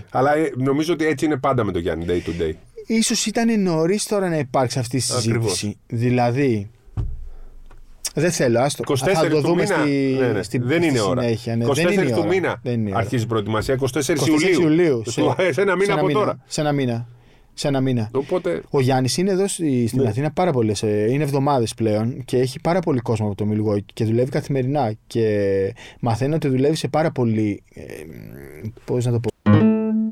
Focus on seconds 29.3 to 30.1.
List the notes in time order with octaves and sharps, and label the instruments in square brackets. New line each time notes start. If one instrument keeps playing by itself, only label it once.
[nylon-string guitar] G#2
D#3
A3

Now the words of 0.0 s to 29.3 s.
Αλλά ε, νομίζω ότι έτσι είναι πάντα με τον Γιάννη, day to day. Ίσως ήταν νωρίς τώρα να υπάρξει αυτή η συζήτηση. Ακριβώς. Δηλαδή. Δεν θέλω, άστο. 24 θα το του δούμε μήνα. στη, ναι, ναι. στη, δεν στη είναι ώρα. συνέχεια. Ναι. 24 δεν είναι η του ώρα. μήνα Δεν είναι η ώρα. αρχίζει η προετοιμασία. 24, 24 Ιουλίου. Ιουλίου. Του- σε ένα μήνα σε από μήνα, τώρα. Σε ένα μήνα. Σε ένα μήνα. Οπότε. Ο Γιάννης είναι εδώ στη- στην Ναι. Αθήνα πάρα πολλές. Είναι εβδομάδες πλέον και έχει πάρα πολύ κόσμο από το Μιλγόκι και δουλεύει καθημερινά. Και μαθαίνω ότι δουλεύει σε πάρα πολύ. Ε, Πώς να το πω.